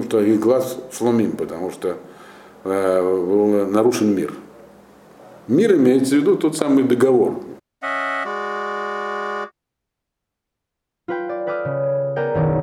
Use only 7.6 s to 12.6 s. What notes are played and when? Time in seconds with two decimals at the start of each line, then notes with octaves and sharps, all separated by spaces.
7.82 C#4 D#5 E5 F#5
8.25 G#3 F#4 D5
11.08 F4 B4 G5
11.29 D5
11.46 A4 B4 G5 D6 D#6 F6
11.65 C#3
12.16 B3 G#4 A#4 D5 G5
12.34 F#1 B1 D#3 D6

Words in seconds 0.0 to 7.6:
что их глаз сломим, потому что э, был нарушен мир. Мир имеется в виду тот самый договор,